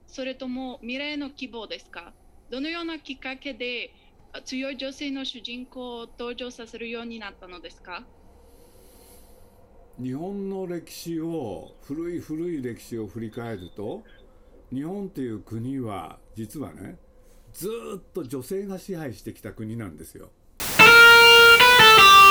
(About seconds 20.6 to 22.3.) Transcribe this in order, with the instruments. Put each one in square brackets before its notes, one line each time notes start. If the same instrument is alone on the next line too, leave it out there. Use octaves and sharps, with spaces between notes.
[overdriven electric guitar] A4
A#4
B4
A4
G4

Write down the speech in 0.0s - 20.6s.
それとも未来の希望ですか？どのようなきっかけで強い女性の主人公を登場させるようになったのですか？日本の歴史を古い古い歴史を振り返ると日本っていう国は実はねずっと女性が支配してきた国なんですよ。